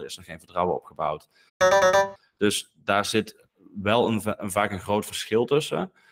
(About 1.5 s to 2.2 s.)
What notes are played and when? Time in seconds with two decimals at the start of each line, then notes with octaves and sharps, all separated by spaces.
1.61 F#3
1.72 G3
1.82 F#3
1.93 G3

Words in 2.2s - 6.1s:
Dus daar zit wel een, een vaak een groot verschil tussen.